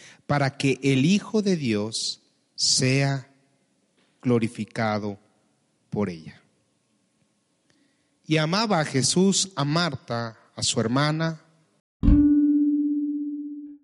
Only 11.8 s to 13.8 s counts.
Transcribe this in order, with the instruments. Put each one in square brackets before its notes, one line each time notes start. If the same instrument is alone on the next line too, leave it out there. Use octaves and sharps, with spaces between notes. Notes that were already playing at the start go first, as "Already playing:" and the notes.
[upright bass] C#4 D4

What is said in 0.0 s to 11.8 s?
para que el Hijo de Dios sea glorificado por ella. Y amaba a Jesús, a Marta, a su hermana